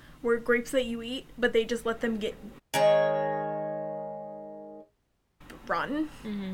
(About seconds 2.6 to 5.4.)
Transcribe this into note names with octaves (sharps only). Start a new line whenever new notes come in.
D#3 G#3 C#5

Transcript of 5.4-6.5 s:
rotten Mhm.